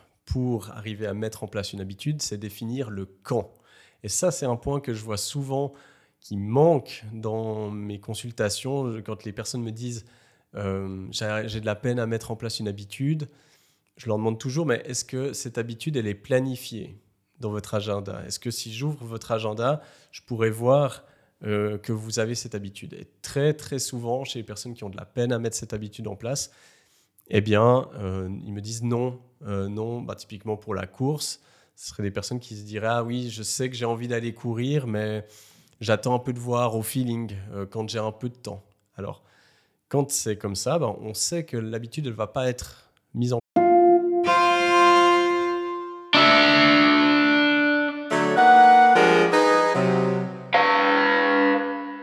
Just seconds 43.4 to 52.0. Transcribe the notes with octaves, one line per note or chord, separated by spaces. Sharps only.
F4
F4 C5
D4 E5
D3 F#3 A3 C#5
A#3 D#4 B4 F#5
F3 G3 G#3 D4 G#4 A#4
D#4 G#4 B4
C3 F#3
B4 F5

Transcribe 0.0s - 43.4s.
pour arriver à mettre en place une habitude, c'est définir le quand. Et ça, c'est un point que je vois souvent qui manque dans mes consultations quand les personnes me disent euh, j'ai de la peine à mettre en place une habitude. Je leur demande toujours, mais est-ce que cette habitude, elle est planifiée dans votre agenda? Est-ce que si j'ouvre votre agenda, je pourrais voir euh, que vous avez cette habitude? Et très, très souvent, chez les personnes qui ont de la peine à mettre cette habitude en place, eh bien, euh, ils me disent non. non, bah, typiquement pour la course, ce seraient des personnes qui se diraient Ah oui, je sais que j'ai envie d'aller courir, mais j'attends un peu de voir au feeling quand j'ai un peu de temps. Alors, quand c'est comme ça, ben, on sait que l'habitude ne va pas être mise en